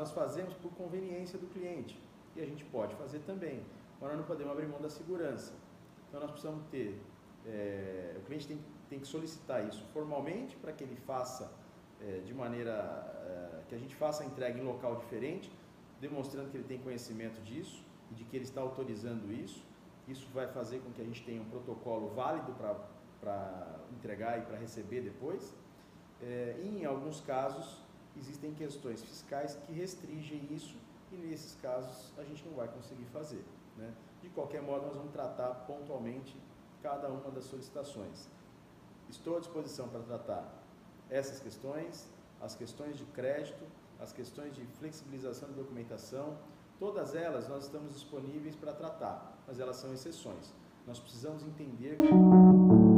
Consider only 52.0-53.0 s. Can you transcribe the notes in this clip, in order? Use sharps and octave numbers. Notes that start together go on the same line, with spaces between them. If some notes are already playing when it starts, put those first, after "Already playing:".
Already playing: D4 D#4
F#3
F#3
F#3
A2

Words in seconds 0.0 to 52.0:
nós fazemos por conveniência do cliente e a gente pode fazer também, mas nós não podemos abrir mão da segurança. Então nós precisamos ter, é, o cliente tem, tem que solicitar isso formalmente para que ele faça é, de maneira é, que a gente faça a entrega em local diferente, demonstrando que ele tem conhecimento disso e de que ele está autorizando isso. Isso vai fazer com que a gente tenha um protocolo válido para entregar e para receber depois. É, e em alguns casos existem questões fiscais que restringem isso e nesses casos a gente não vai conseguir fazer. Né? De qualquer modo, nós vamos tratar pontualmente cada uma das solicitações. Estou à disposição para tratar essas questões, as questões de crédito, as questões de flexibilização de documentação, todas elas nós estamos disponíveis para tratar, mas elas são exceções. Nós precisamos entender